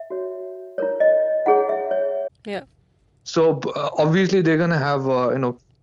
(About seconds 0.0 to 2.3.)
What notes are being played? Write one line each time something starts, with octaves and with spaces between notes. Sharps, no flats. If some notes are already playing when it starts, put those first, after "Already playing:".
Already playing: E5
F#4 C#5
E4 A#4 C#5
D#5
E4 G#4 C#5 F#5
E5
C#5